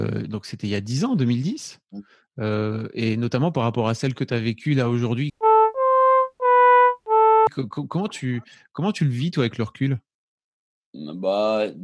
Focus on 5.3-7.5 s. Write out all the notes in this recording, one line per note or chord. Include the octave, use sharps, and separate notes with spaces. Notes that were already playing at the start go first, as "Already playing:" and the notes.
A4
C5
B4
A4